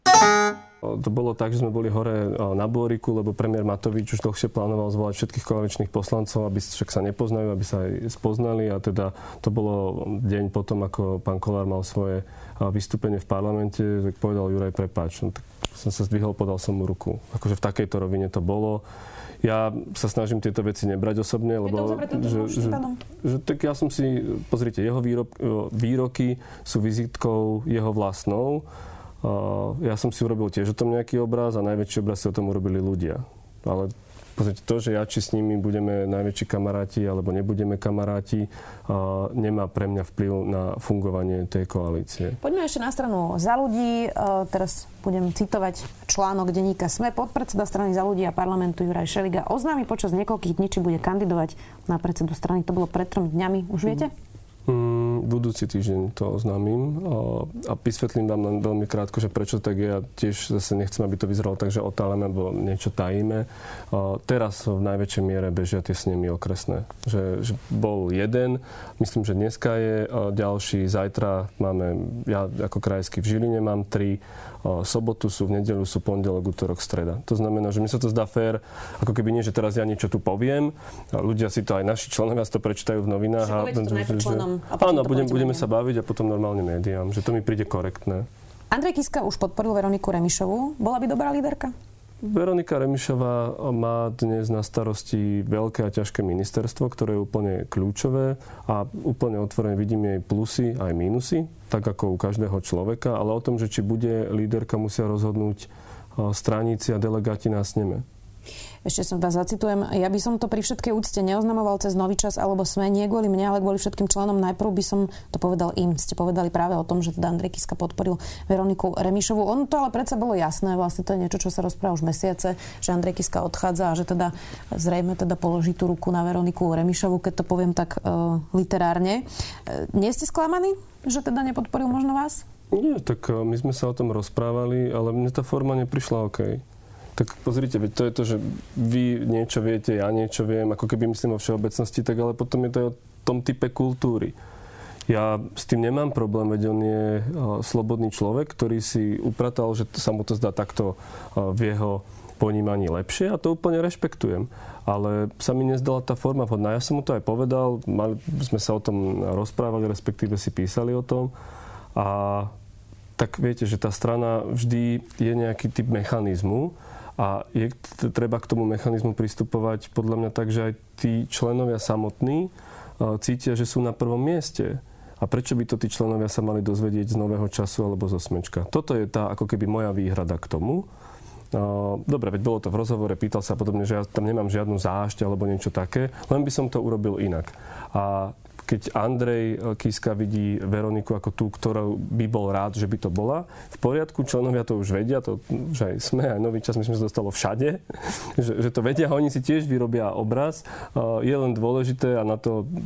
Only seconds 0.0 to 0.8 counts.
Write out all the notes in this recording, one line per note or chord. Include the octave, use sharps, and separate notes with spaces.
F#4
A4
G#3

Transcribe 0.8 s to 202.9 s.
to bolo tak, že sme boli hore na Bôriku, lebo premiér Matovič už dlhšie plánoval zvolať všetkých koaličných poslancov, aby však sa nepoznajú, aby sa aj spoznali a teda to bolo deň potom, ako pán Kolár mal svoje vystúpenie v parlamente, tak povedal Juraj, prepáč, no, tak som sa zdvihol, podal som mu ruku. Akože v takejto rovine to bolo. Ja sa snažím tieto veci nebrať osobne, lebo... že, že, že, tak ja som si... Pozrite, jeho výrob, výroky sú vizitkou jeho vlastnou. Ja som si urobil tiež o tom nejaký obraz a najväčší obraz si o tom urobili ľudia. Ale Pozrite, to, že ja či s nimi budeme najväčší kamaráti alebo nebudeme kamaráti, nemá pre mňa vplyv na fungovanie tej koalície. Poďme ešte na stranu za ľudí. Teraz budem citovať článok denníka SME. Podpredseda strany za ľudí a parlamentu Juraj Šeliga oznámi počas niekoľkých dní, či bude kandidovať na predsedu strany. To bolo pred tromi dňami. Už viete? Mm. Budúci týždeň to oznámim a, a vysvetlím vám len veľmi krátko, že prečo tak je. Ja tiež zase nechcem, aby to vyzeralo tak, že otáleme alebo niečo tajíme. A, teraz v najväčšej miere bežia tie snemy okresné. Že, že bol jeden, myslím, že dneska je ďalší, zajtra máme, ja ako krajský v Žiline mám tri, sobotu sú, v nedelu sú pondelok, útorok, streda. To znamená, že mi sa to zdá fér, ako keby nie, že teraz ja niečo tu poviem, ľudia si to aj naši členovia si to prečítajú v novinách. a, že, členom, a budem, budeme sa baviť a potom normálne médiám, že to mi príde korektné. Andrej Kiska už podporil Veroniku Remišovú. Bola by dobrá líderka? Veronika Remišová má dnes na starosti veľké a ťažké ministerstvo, ktoré je úplne kľúčové a úplne otvorene vidím jej plusy aj mínusy, tak ako u každého človeka, ale o tom, že či bude líderka, musia rozhodnúť straníci a delegáti na sneme. Ešte som vás zacitujem. Ja by som to pri všetkej úcte neoznamoval cez nový čas alebo sme nie kvôli mne, ale kvôli všetkým členom. Najprv by som to povedal im. Ste povedali práve o tom, že teda Andrej Kiska podporil Veroniku Remišovu. On to ale predsa bolo jasné, vlastne to je niečo, čo sa rozpráva už mesiace, že Andrej Kiska odchádza a že teda zrejme teda položí tú ruku na Veroniku Remišovu, keď to poviem tak uh, literárne. Uh, nie ste sklamaní, že teda nepodporil možno vás? Nie, tak e, my sme sa o tom rozprávali, ale mne tá forma neprišla OK. Tak pozrite, veď to je to, že vy niečo viete, ja niečo viem, ako keby myslím o všeobecnosti, tak ale potom je to aj o tom type kultúry. Ja s tým nemám problém, veď on je slobodný človek, ktorý si upratal, že sa mu to zdá takto v jeho ponímaní lepšie a to úplne rešpektujem. Ale sa mi nezdala tá forma vhodná. Ja som mu to aj povedal, mali, sme sa o tom rozprávali, respektíve si písali o tom. A tak viete, že tá strana vždy je nejaký typ mechanizmu, a je treba k tomu mechanizmu pristupovať podľa mňa tak, že aj tí členovia samotní e, cítia, že sú na prvom mieste. A prečo by to tí členovia sa mali dozvedieť z nového času alebo zo smečka? Toto je tá ako keby moja výhrada k tomu. E, dobre, veď bolo to v rozhovore, pýtal sa podobne, že ja tam nemám žiadnu zášť alebo niečo také, len by som to urobil inak. A keď Andrej eh, Kiska vidí Veroniku ako tú, ktorú by bol rád, že by to bola. V poriadku, členovia to už vedia, to že aj sme, aj nový čas, myslím, že dostalo všade, že, že to vedia, oni si tiež vyrobia obraz. Eh, je len dôležité, a na to